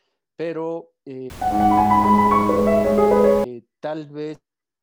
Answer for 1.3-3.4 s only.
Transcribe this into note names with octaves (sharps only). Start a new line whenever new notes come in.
F#5
G#2
F#5
B5
G#2 G#5
B5
G#3 B5
B5
G#2 C#6
B4
G#3
E5
G#3 C#5
G#4
G#3 B4
C#5